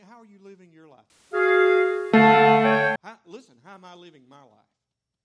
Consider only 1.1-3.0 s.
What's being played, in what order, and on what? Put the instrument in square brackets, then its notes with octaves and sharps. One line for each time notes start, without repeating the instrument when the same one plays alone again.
[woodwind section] F#4 G#4 F5
[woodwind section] D3 F5 A5 [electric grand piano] A3
[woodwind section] C#5 G5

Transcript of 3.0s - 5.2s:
How, listen, how am I living my life?